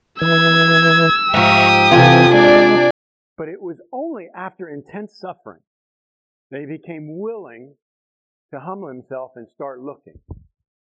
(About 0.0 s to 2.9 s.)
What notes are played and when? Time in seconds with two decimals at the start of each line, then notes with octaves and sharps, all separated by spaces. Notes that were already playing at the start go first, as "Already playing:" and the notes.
0.21 E3 E6 G#6
1.34 G#2 F3 G4 E5 A#5 C#6 D#6
1.91 C3 E3 C4 F4 A4 G#5
2.33 G#3 D4 D5 G#5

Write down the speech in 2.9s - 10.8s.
But it was only after intense suffering that he became willing to humble himself and start looking.